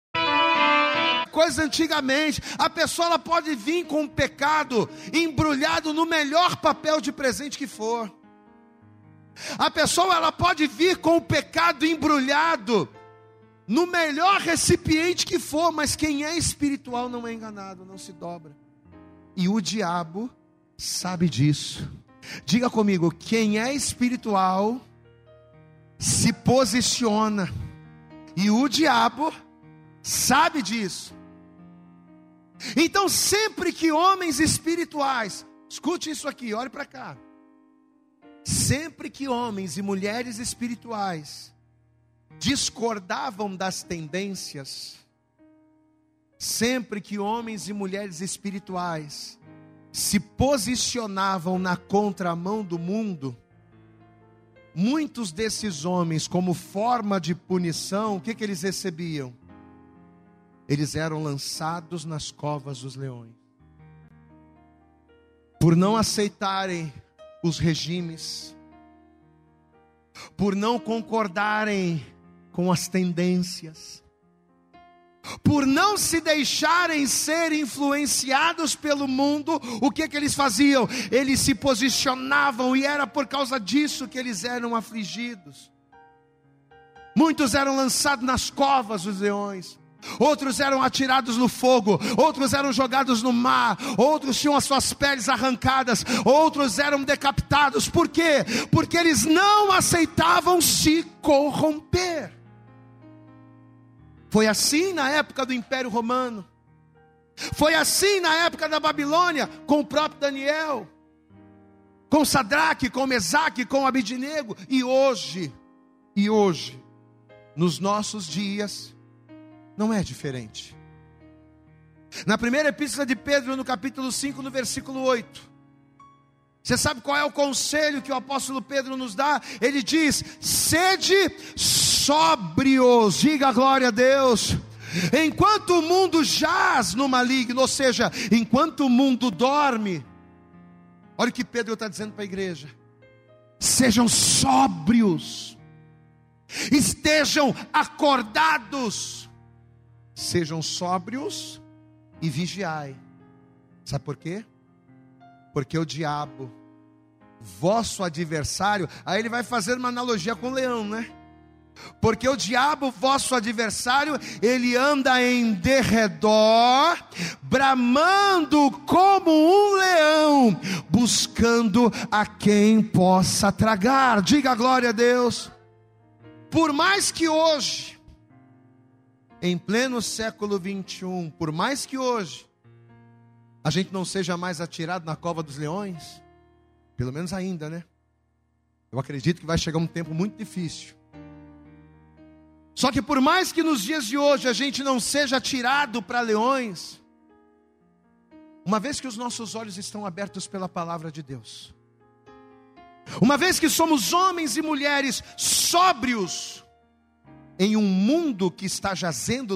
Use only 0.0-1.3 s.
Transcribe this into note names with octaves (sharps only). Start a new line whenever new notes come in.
E4 B4
D4
E4
C4 D4
B3 E4